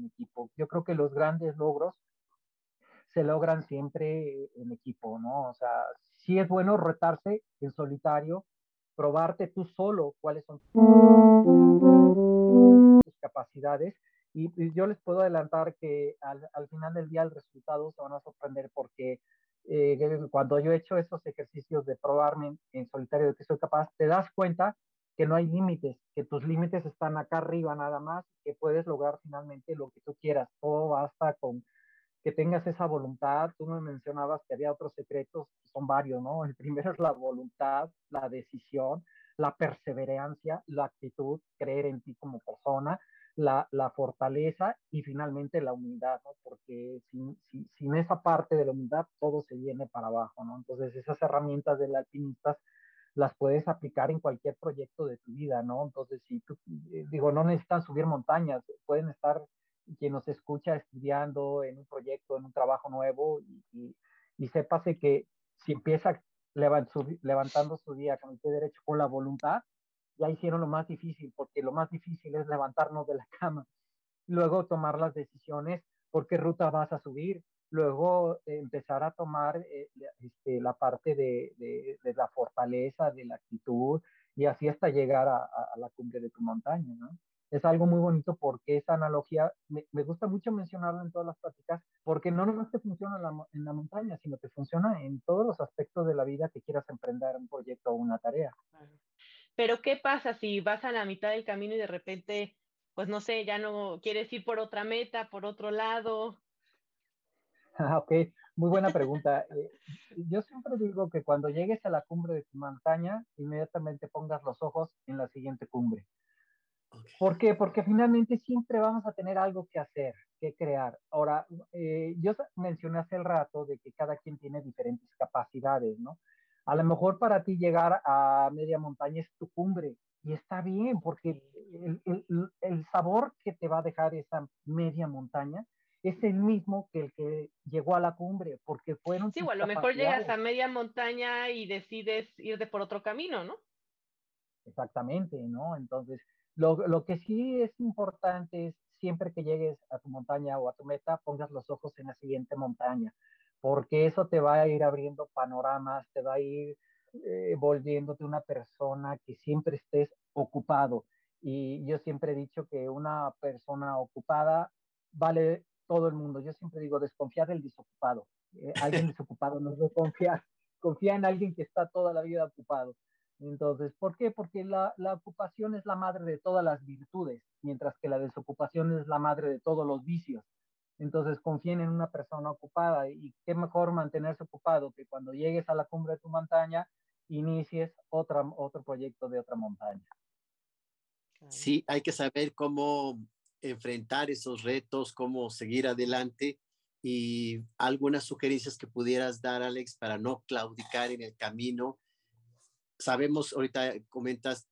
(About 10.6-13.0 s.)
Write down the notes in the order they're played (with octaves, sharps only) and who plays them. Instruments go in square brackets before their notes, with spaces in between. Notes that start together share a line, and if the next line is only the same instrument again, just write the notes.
[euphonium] A3 [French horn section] A#3
[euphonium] F3 [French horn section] C4
[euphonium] F#3 [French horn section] C4
[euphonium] G3
[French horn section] B3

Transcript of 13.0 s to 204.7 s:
tus capacidades y, yo les puedo adelantar que al, al, final del día el resultado se van a sorprender porque eh, cuando yo he hecho esos ejercicios de probarme en, solitario de que soy capaz, te das cuenta que no hay límites, que tus límites están acá arriba nada más, que puedes lograr finalmente lo que tú quieras. Todo basta con que tengas esa voluntad. Tú me mencionabas que había otros secretos, son varios, ¿no? El primero es la voluntad, la decisión, la perseverancia, la actitud, creer en ti como persona, la, la fortaleza y finalmente la humildad, ¿no? Porque sin, sin, esa parte de la humildad todo se viene para abajo, ¿no? Entonces esas herramientas del alpinistas las puedes aplicar en cualquier proyecto de tu vida, ¿no? Entonces, si tú, eh, digo, no necesitan subir montañas, pueden estar quien nos escucha estudiando en un proyecto, en un trabajo nuevo y, y, y sépase que si empieza levantando su día con el pie derecho con la voluntad, ya hicieron lo más difícil, porque lo más difícil es levantarnos de la cama, luego tomar las decisiones, por qué ruta vas a subir, luego eh, empezar a tomar eh, este, la parte de, de, de, la fortaleza, de la actitud, y así hasta llegar a, a, la cumbre de tu montaña, ¿no? Es algo muy bonito porque esa analogía, me, me gusta mucho mencionarla en todas las prácticas, porque no nomás te funciona en la, en la, montaña, sino te funciona en todos los aspectos de la vida que quieras emprender un proyecto o una tarea. Pero ¿qué pasa si vas a la mitad del camino y de repente, pues no sé, ya no quieres ir por otra meta, por otro lado? Ah, ok, muy buena pregunta. Eh, yo siempre digo que cuando llegues a la cumbre de tu montaña, inmediatamente pongas los ojos en la siguiente cumbre. ¿Por qué? Porque finalmente siempre vamos a tener algo que hacer, que crear. Ahora, eh, yo mencioné hace el rato de que cada quien tiene diferentes capacidades, ¿no? A lo mejor para ti llegar a media montaña es tu cumbre y está bien porque el, el, el sabor que te va a dejar esa media montaña es el mismo que el que llegó a la cumbre, porque fueron... Sí, o a lo mejor llegas a media montaña y decides irte por otro camino, ¿no? Exactamente, ¿no? Entonces, lo, lo, que sí es importante es siempre que llegues a tu montaña o a tu meta, pongas los ojos en la siguiente montaña, porque eso te va a ir abriendo panoramas, te va a ir eh, volviéndote una persona que siempre estés ocupado. Y yo siempre he dicho que una persona ocupada vale todo el mundo. Yo siempre digo, desconfiar del desocupado. Eh, alguien desocupado no es confiar. Confía en alguien que está toda la vida ocupado. Entonces, ¿por qué? Porque la, la, ocupación es la madre de todas las virtudes, mientras que la desocupación es la madre de todos los vicios. Entonces, confíen en una persona ocupada y qué mejor mantenerse ocupado que cuando llegues a la cumbre de tu montaña, inicies otra, otro proyecto de otra montaña. Sí, hay que saber cómo enfrentar esos retos, cómo seguir adelante y algunas sugerencias que pudieras dar, Alex, para no claudicar en el camino sabemos, ahorita comentas